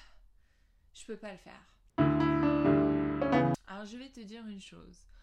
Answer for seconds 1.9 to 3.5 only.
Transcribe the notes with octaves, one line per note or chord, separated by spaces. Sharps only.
D2 D3 E4
E4
D4
D2 D3 G3
C#4
C#3 E3 B3